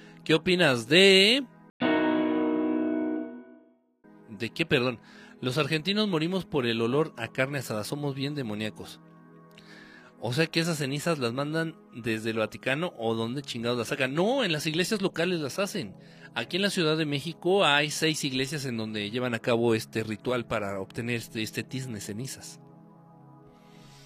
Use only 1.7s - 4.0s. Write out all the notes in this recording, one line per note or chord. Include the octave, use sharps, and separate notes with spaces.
B3 D#4 E4 F#4 A#4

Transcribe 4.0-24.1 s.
¿De qué, perdón? Los argentinos morimos por el olor a carne asada, somos bien demoníacos. O sea que esas cenizas las mandan desde el Vaticano o donde chingados las sacan. No, en las iglesias locales las hacen. Aquí en la Ciudad de México hay seis iglesias en donde llevan a cabo este ritual para obtener este, este tizne cenizas.